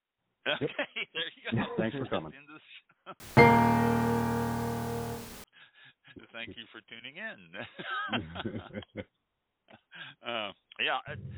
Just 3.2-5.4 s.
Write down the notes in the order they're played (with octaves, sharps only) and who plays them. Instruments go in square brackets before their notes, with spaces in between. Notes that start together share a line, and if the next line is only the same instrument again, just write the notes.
[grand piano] D#1 A#3 A#4 C7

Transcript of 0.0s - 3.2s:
Okay, there you go. Thanks for coming.